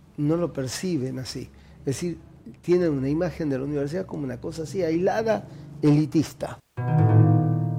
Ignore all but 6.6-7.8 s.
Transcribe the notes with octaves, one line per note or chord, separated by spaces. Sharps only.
B2
D#3
A2
A#2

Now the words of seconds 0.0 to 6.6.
no lo perciben así. Es decir, tienen una imagen de la universidad como una cosa así aislada elitista.